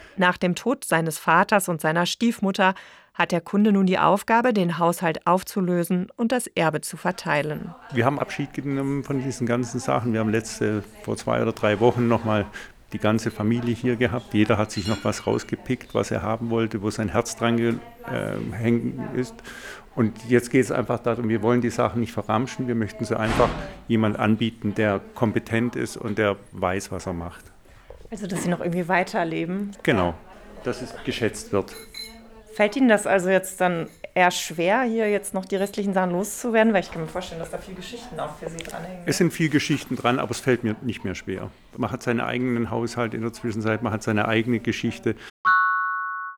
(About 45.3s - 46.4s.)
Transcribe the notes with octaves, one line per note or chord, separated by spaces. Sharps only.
C#6 E6 F#6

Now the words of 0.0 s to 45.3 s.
Nach dem Tod seines Vaters und seiner Stiefmutter hat der Kunde nun die Aufgabe, den Haushalt aufzulösen und das Erbe zu verteilen. Wir haben Abschied genommen von diesen ganzen Sachen. Wir haben letzte, vor zwei oder drei Wochen nochmal die ganze Familie hier gehabt. Jeder hat sich noch was rausgepickt, was er haben wollte, wo sein Herz dran gehängt äh, ist. Und jetzt geht es einfach darum, wir wollen die Sachen nicht verramschen, wir möchten sie einfach jemand anbieten, der kompetent ist und der weiß, was er macht. Also, dass sie noch irgendwie weiterleben? Genau, dass es geschätzt wird. Fällt Ihnen das also jetzt dann eher schwer, hier jetzt noch die restlichen Sachen loszuwerden? Weil ich kann mir vorstellen, dass da viele Geschichten auch für Sie dranhängen. Es sind viele Geschichten dran, aber es fällt mir nicht mehr schwer. Man hat seinen eigenen Haushalt in der Zwischenzeit, man hat seine eigene Geschichte.